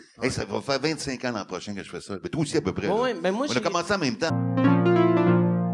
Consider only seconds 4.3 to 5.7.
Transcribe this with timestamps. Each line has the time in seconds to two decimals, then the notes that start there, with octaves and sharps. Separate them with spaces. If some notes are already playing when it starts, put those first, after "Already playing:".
Already playing: A#2 F3 C4
4.57 C4
4.64 A#2 F3 C#4
4.85 F4
4.96 E4
5.17 D4
5.26 A#2 F3